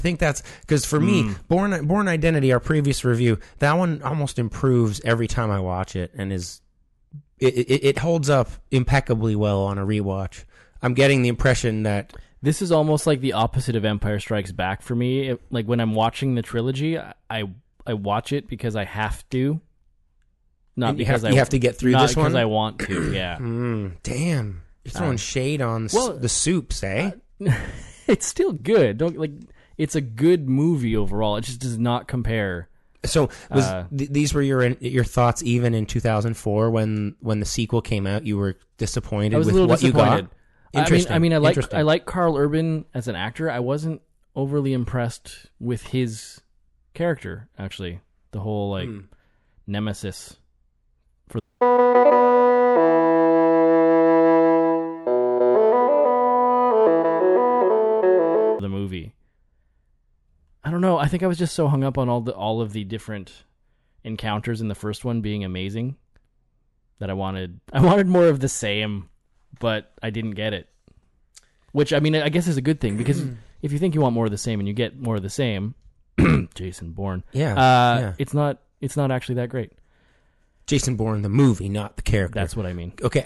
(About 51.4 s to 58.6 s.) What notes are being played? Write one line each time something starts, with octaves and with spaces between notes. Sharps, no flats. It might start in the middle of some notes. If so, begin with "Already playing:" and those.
B3
B3
B3
D4
B3
E3
B2
B2
A3
B3
D4
B3
A3
E3
E3
F#3
B3
F#3
A3
F#3
E3
A3